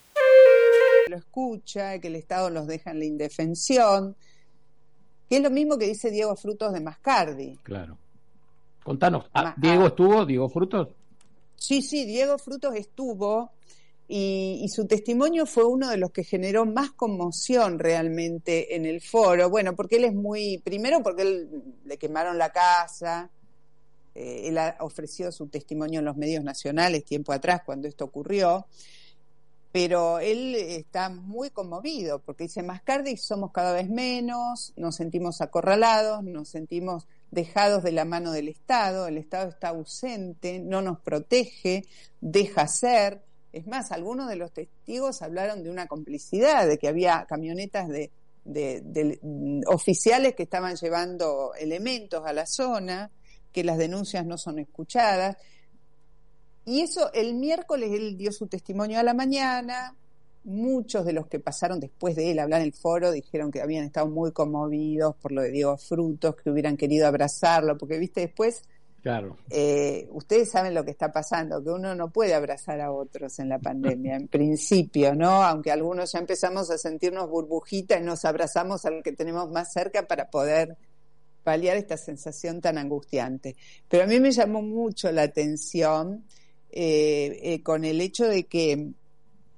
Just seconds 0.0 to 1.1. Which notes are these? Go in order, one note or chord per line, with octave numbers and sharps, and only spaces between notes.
D5
C5
A#4
A#4
C5
A#4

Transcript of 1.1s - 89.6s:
lo escucha, que el Estado los deja en la indefensión, que es lo mismo que dice Diego Frutos de Mascardi. Claro. Contanos, ah, ¿Diego estuvo, Diego Frutos? Sí, sí, Diego Frutos estuvo y, su testimonio fue uno de los que generó más conmoción realmente en el foro. Bueno, porque él es muy, primero porque él le quemaron la casa, eh, él ofreció su testimonio en los medios nacionales tiempo atrás cuando esto ocurrió, pero él está muy conmovido porque dice, Mascardi somos cada vez menos, nos sentimos acorralados, nos sentimos dejados de la mano del Estado, el Estado está ausente, no nos protege, deja ser es más, algunos de los testigos hablaron de una complicidad, de que había camionetas de, mm, oficiales que estaban llevando elementos a la zona, que las denuncias no son escuchadas. Y eso, el miércoles él dio su testimonio a la mañana, muchos de los que pasaron después de él hablar en el foro dijeron que habían estado muy conmovidos por lo de Diego Frutos, que hubieran querido abrazarlo, porque viste, después Claro. Eh, ustedes saben lo que está pasando, que uno no puede abrazar a otros en la pandemia, en principio, ¿no? Aunque algunos ya empezamos a sentirnos burbujitas y nos abrazamos al que tenemos más cerca para poder paliar esta sensación tan angustiante. Pero a mí me llamó mucho la atención eh, eh, con el hecho de que